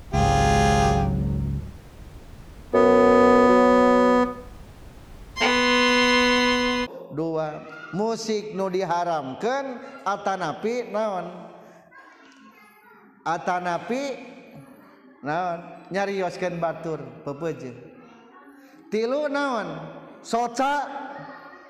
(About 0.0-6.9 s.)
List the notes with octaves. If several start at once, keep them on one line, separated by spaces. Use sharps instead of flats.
G#1 C#2 F#3 F4 G4 G#4
F#2 B3
F#3
B3 C6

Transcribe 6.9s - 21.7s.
dua. Musik nu diharamkan atanapi naon? Atanapi naon? Nyarioskan batur pepeje. Tilu naon? Soca.